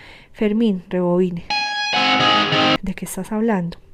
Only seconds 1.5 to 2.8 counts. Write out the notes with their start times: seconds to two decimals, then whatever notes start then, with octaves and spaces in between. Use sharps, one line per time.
1.51 G#5
1.94 C4 F#5
2.20 D#3 G#4
2.52 D#3 C4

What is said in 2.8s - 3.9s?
¿De qué estás hablando?